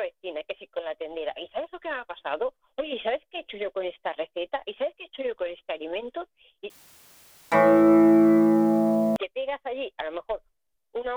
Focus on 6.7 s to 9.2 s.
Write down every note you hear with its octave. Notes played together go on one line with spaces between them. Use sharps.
A2 E3